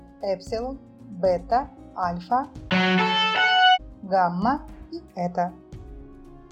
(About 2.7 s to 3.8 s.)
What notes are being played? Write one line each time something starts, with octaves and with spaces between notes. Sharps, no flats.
F#3
A4
F#5